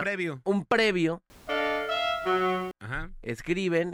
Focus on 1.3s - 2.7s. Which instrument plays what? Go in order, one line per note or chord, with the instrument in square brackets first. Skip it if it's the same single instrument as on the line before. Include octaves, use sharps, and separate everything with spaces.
[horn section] D4 A4 D#5 F5
E5 F5
F#3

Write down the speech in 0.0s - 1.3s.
previo. un previo,